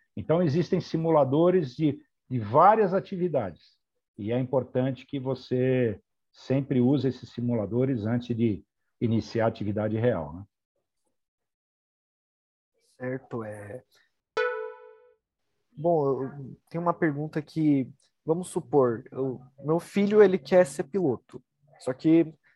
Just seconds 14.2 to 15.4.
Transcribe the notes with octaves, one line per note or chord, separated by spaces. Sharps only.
A4 B4